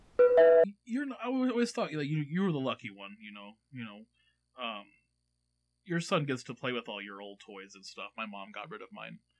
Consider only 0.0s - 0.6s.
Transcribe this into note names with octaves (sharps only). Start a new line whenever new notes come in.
B4
E5